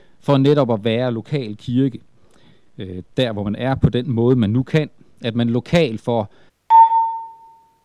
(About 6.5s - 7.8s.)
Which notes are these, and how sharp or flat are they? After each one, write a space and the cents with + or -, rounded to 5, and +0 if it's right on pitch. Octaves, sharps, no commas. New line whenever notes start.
A#5 -45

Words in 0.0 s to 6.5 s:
for netop at være lokal kirke, øh, der hvor man er på den måde, man nu kan, at man lokalt får